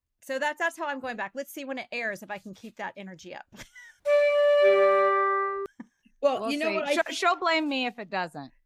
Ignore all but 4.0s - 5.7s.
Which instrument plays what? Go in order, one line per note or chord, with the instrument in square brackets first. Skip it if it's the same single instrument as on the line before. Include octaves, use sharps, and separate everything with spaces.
[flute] D5
[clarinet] G4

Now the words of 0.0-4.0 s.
so that's that's how I'm going back. Let's see when it airs if I can keep that energy up.